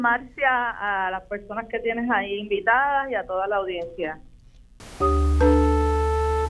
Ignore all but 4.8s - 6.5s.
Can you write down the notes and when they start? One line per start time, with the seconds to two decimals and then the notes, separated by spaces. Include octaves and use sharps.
5.00 D2 G4 C#5 D#6
5.41 D4 A4 B4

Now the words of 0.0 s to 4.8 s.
Marcia, a las personas que tienes ahí invitadas y a toda la audiencia.